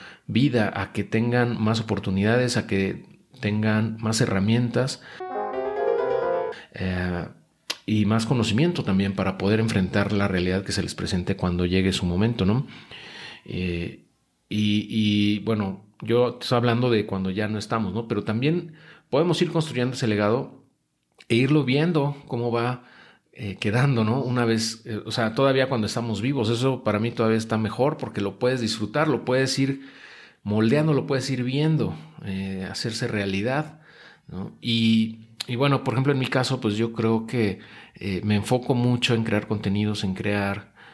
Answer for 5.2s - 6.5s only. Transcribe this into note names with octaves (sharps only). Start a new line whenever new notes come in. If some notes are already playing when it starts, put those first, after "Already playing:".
Already playing: F#4
G#3 C4
C3 G4
G#4
F3 A#3 G#4
A#4
C3 B4
A#4
F3 A#3 B4
A4